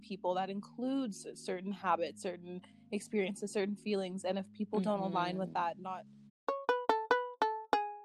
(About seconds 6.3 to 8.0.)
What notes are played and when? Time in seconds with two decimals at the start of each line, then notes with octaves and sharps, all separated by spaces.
6.48 C#5
6.69 B4
6.89 A4
7.11 B4
7.42 A4
7.73 G#4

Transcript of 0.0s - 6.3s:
people, that includes certain habits, certain experiences, certain feelings. And if people don't mm-hmm. align with that, not